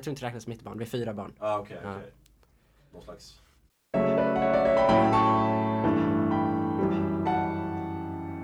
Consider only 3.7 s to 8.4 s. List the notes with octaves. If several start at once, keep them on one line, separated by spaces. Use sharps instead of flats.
C#3 F#3 A3 C#5 E5
B4 D5
F#5
C#5 E5
D5 F#5
C#5 E5
G5 B5
A2 F#3 A3 C#4 E4 G5 B5
A5 C#6
G2 E3 A3
G5 B5
F#2 E3 G3
F#5 A5